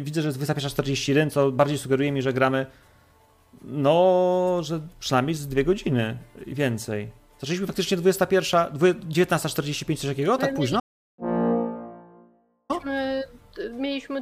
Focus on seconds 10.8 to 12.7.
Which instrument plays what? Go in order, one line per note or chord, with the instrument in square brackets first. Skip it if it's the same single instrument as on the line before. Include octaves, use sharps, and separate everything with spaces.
[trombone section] A#1 A#2 F3 A#3